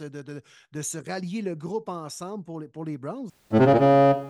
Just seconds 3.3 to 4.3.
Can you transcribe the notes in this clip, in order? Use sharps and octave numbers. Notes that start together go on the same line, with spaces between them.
A2
C3
C#3
A#2
C#3